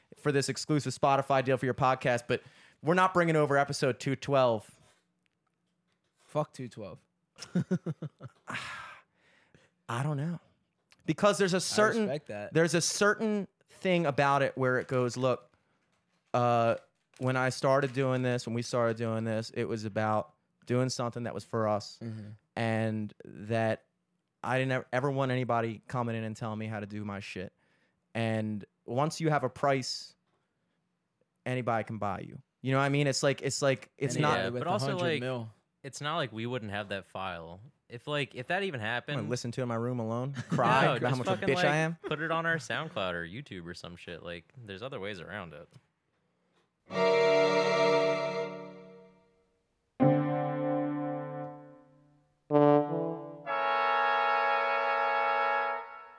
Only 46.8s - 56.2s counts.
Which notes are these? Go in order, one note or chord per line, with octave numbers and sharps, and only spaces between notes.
D3 F#3 A#4 E5 D6 C7
D3 C4
D3
E3
B3 A4 A#4 C#5 E5 G#5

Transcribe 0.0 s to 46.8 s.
for this exclusive Spotify deal for your podcast, but we're not bringing over episode two twelve. Fuck 212. I don't know. Because there's a certain there's a certain thing about it where it goes, look, uh, when I started doing this, when we started doing this, it was about doing something that was for us, Mm-hmm. and that I didn't ever, ever want anybody coming in and telling me how to do my shit. And once you have a price, anybody can buy you. You know what I mean? It's like it's like it's Anybody not. Yeah, with but also, like, mil. it's not like we wouldn't have that file. If like if that even I'm happened, listen to it in my room alone, cry no, how much a bitch like, I am. Put it on our SoundCloud or YouTube or some shit. Like, there's other ways around it.